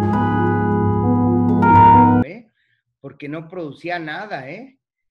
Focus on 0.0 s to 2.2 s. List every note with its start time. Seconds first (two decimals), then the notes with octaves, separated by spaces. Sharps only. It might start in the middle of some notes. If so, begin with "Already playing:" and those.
Already playing: G#2 F3 G#3 G#4
0.13 B3 B4
0.36 F3
0.58 G#3
0.80 G#2
1.03 B3
1.26 F3
1.48 G#3 B4
1.62 A#4
1.70 G#2
1.75 B4
1.93 B3